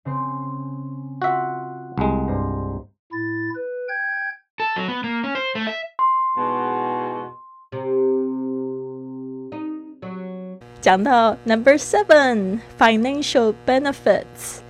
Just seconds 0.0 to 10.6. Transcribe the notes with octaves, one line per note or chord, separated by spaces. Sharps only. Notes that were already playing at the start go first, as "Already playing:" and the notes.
C#3 C4 C6
F4 F#4 E5 F#5
C2 G#3
G2 C5 A#5
A2 E4 A6
B4
G5 G6 G#6
A4
F#3
B3
A#3
C#4
C5
A3
E5
C6
E2 G#2 B2
C3
D#4
F#3